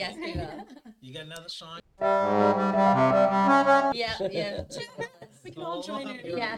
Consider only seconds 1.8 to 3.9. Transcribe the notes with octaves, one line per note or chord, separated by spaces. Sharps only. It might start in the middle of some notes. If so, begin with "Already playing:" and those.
G3 E5
G#2
G3
G3
G3 E5
F5
C3
E5
G3 E5
G3
C#4
C#4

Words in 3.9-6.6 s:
Yeah. Yeah. We can all join in. Yeah.